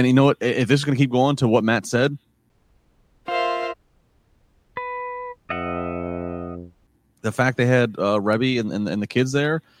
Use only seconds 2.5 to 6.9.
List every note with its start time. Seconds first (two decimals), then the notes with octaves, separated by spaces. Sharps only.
3.28 F4 A#4 C5 E5 F5
4.77 B4
5.50 F2 D#5 E5 F#5